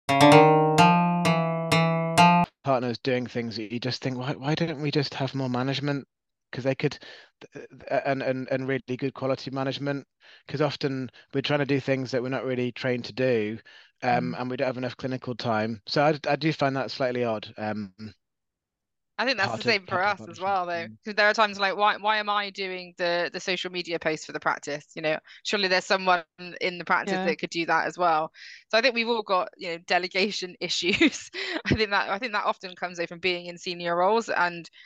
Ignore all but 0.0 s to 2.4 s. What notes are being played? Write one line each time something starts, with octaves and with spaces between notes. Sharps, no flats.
C#3
D3
D#3
F3
E3
E3
F3